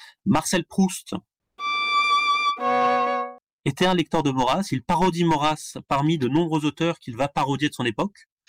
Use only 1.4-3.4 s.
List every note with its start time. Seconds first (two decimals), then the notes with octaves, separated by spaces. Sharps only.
1.62 D6
2.60 B3 C#5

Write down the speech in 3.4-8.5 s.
était un lecteur de Maurras. Il parodie Maurras parmi de nombreux auteurs qu'il va parodier de son époque